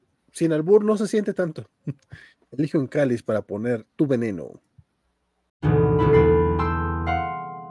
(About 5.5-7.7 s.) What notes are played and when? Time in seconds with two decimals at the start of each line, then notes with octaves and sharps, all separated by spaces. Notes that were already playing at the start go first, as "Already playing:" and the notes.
5.62 G#1 D2 G#2 B2 D3 E3
5.99 C2 B2 D3 E4 A4 B5
6.13 B1 E2 G5 B5 A6 C7
6.58 G#4 G5 A5 C6 E6 G6
7.07 F5 F#5 C6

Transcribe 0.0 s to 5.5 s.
sin albur no se siente tanto. Elige un cáliz para poner tu veneno.